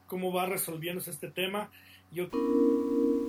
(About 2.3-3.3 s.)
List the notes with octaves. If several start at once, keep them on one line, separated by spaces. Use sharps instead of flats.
B3 C#4 D4 E4 A#4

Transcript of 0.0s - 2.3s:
cómo va resolviéndose este tema. Yo